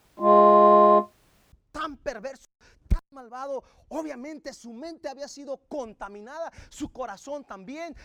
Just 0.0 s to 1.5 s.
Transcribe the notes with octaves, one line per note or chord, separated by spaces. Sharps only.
G#3 F4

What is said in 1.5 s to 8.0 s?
tan perverso, tan malvado. Obviamente su mente había sido contaminada, su corazón también.